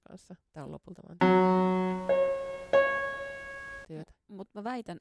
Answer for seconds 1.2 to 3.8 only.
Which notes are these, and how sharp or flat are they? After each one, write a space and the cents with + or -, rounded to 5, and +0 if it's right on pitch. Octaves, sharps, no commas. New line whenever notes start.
F#3 +0
C#5 -30
C#5 -15